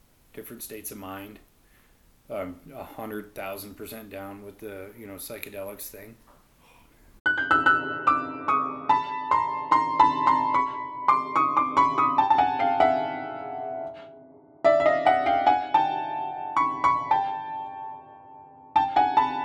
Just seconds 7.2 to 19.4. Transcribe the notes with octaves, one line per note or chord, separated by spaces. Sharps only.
F#6
G6
E6 F#6
E6 F#6
D6 E6
C#6 D#6
A5 B5
A#5 C6
A#5 C6
A5 B5
A#5 C6
B5 C#6
C6 D6
C#6 D#6
C6 D6
B5 C#6
C#6 D#6
G5 A5
A5
F#5 G#5
F5 G5
E5 F#5
D5 E5
E5
D#5 F5
E5 F#5
F5 G5
F#5 G#5
G5 A5
B5 C#6
B5 C#6
G5 A5
G5 A5
F#5 G#5
A5 B5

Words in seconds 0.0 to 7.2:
different states of mind. Um, a hundred thousand percent down with the you know psychedelics thing.